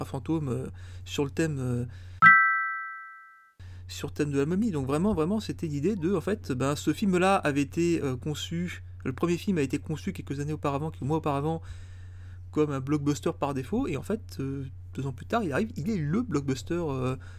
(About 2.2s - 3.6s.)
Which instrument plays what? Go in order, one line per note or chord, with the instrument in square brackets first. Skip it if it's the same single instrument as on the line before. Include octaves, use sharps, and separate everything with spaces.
[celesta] E6 G6 B6